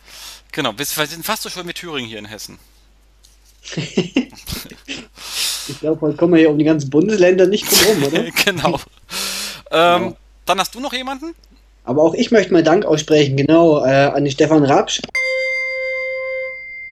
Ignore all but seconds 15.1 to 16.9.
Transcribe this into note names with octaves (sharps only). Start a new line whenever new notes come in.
C5 C7